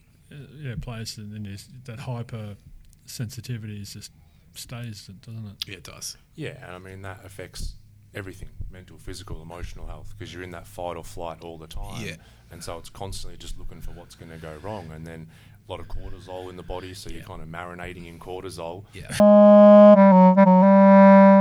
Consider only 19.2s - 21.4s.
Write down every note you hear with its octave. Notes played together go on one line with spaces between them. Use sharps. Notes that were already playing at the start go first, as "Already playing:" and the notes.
Already playing: G#3
G3
F#3
G3
F#3
G3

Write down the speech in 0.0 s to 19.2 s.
uh, yeah place, and then that hyper sensitivity is just stays, doesn't it? Yeah, it does. Yeah, and I mean that affects everything mental, physical, emotional health because you're in that fight or flight all the time. Yeah. And so it's constantly just looking for what's going to go wrong. And then a lot of cortisol in the body. So you're kind of marinating in cortisol Yeah.